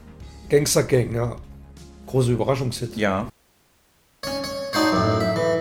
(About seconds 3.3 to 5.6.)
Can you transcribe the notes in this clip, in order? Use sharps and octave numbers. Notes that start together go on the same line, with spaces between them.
C#4 C#5
C#5
D4 D#4 F#4 C5 C#5
F#2 A2
E5
E3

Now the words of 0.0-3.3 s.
Gangster Gang, ja. Große Überraschungshit ja.